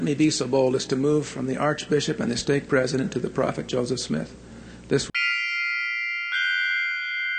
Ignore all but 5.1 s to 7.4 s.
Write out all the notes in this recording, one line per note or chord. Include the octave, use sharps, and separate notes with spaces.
F6 B6 C7 D7 D#7 F7
F#6 G6 C7 G7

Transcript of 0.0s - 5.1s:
me be so bold as to move from the Archbishop and the stake president to the prophet Joseph Smith. This